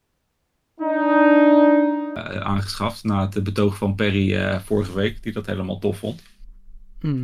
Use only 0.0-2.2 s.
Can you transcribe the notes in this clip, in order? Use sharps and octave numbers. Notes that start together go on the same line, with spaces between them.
D4 D#4